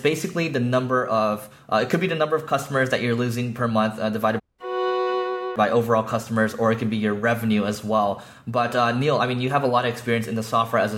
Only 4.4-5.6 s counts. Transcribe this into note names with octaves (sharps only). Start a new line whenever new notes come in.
F#4 B4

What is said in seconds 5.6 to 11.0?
by overall customers, or it can be your revenue as well. But uh, Neil, I mean, you have a lot of experience in the software as a